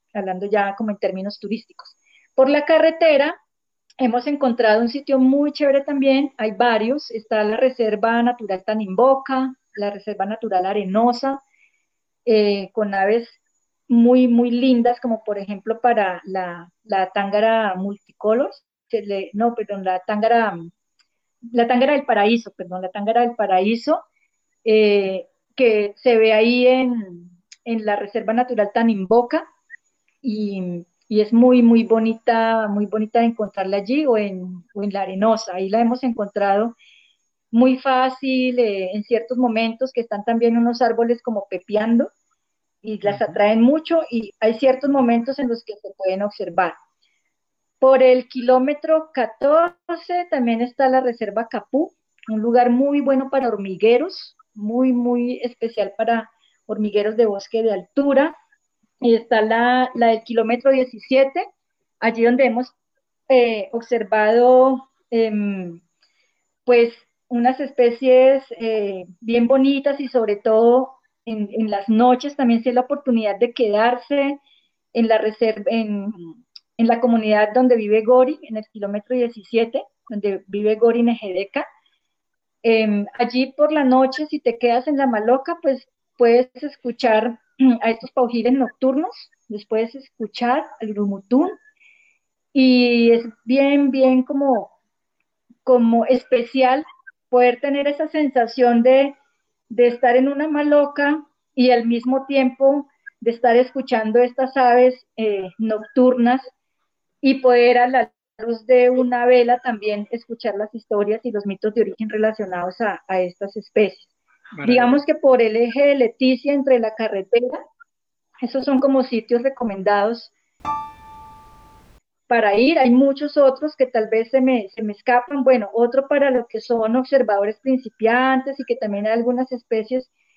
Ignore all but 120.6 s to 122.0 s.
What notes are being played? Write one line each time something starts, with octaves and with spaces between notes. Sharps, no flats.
A5 D6